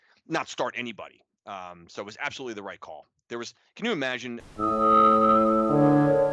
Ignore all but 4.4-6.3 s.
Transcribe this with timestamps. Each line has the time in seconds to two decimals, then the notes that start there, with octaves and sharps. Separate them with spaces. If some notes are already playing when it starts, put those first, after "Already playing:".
4.59 A2 D#6 E6
5.69 D3 A#4 C#5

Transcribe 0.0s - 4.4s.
not start anybody. Um, so it was absolutely the right call. There was. Can you imagine?